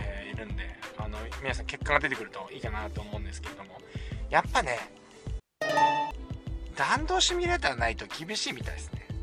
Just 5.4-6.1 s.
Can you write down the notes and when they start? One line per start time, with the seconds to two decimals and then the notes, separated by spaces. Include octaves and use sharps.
5.61 D#5
5.69 D5
5.77 A5